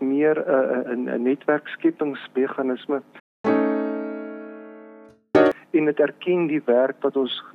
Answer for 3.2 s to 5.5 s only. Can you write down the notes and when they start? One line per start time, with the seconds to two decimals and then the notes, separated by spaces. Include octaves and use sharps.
3.44 A3 C#4 D#4
5.35 D4 D#4 F#4 A#4 C#5 D#5